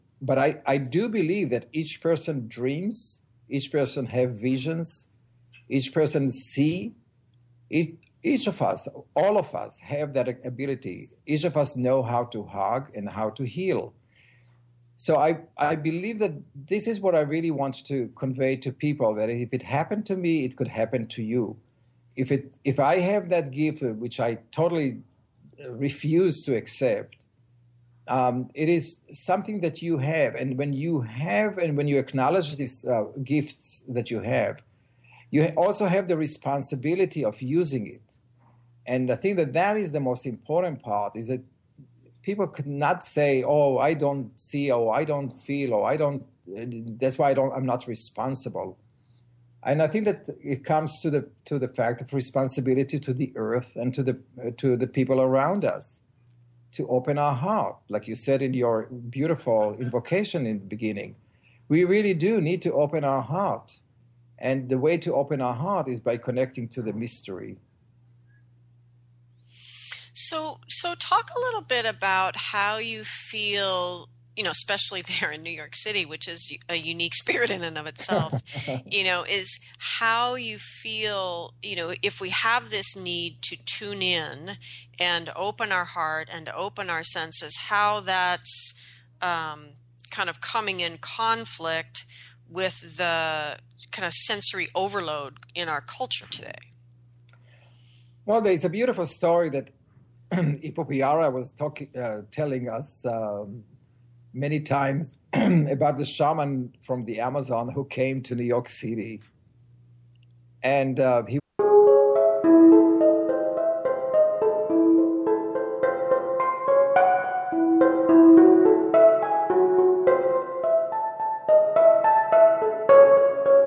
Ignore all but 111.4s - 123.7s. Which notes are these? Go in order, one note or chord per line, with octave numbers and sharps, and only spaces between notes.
G#4
C#5
E5
E4
A4
D#5
C5
E5
C5
D#5
A4
E4
C5
A4
C5
C5
C5
C6
C#5
F#5
F#5
E4
C5
E4
F#4
A4
E5
G#5
F#4
F#4
C5
C5
E5
A5
A5
D#5
E5
A5
E5
A4
C#5
C#5
C#5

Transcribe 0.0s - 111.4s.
but I, I do believe that each person dreams, each person have visions, each person see It, each of us, all of us, have that ability. Each of us know how to hug and how to heal. So I, I believe that this is what I really want to convey to people that if it happened to me, it could happen to you. If it if I have that gift, which I totally refuse to accept, um, it is something that you have, and when you have and when you acknowledge these uh, gifts that you have, you also have the responsibility of using it. And I think that that is the most important part: is that people could not say, "Oh, I don't see," or "I don't feel," or "I don't." That's why I don't. I'm not responsible. And I think that it comes to the to the fact of responsibility to the earth and to the to the people around us, to open our heart, like you said in your beautiful mm-hmm. invocation in the beginning. We really do need to open our heart, and the way to open our heart is by connecting to the mystery. So, so talk a little bit about how you feel you know, especially there in New York City, which is a unique spirit in and of itself, you know, is how you feel, you know, if we have this need to tune in and open our heart and open our senses, how that's um, kind of coming in conflict with the kind of sensory overload in our culture today. Well, there's a beautiful story that Ipupiara was talking, uh, telling us um, many times about the shaman from the Amazon who came to New York City, and uh, he